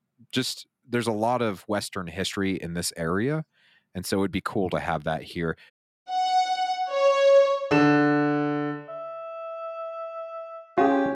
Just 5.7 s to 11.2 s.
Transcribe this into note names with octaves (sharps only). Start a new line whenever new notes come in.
F#5
C#5
D3 E7
E5
C#4 F4 G4 G#4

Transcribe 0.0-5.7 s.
Just there's a lot of Western history in this area, and so it'd be cool to have that here.